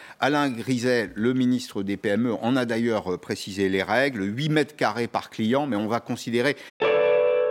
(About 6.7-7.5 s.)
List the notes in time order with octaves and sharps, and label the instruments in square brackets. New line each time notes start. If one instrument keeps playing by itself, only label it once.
[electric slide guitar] A4 C#5 D5 [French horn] B4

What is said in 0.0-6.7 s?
Alain Griset, le ministre des PME, en a d'ailleurs euh, précisé les règles. 8 mètres carrés par client, mais on va considérer,